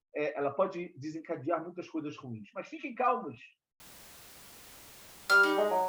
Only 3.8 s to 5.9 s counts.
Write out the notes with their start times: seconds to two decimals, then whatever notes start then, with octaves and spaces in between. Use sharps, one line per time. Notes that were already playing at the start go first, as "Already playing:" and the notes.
5.30 G3 F6
5.43 D#4
5.58 G#3
5.71 F#3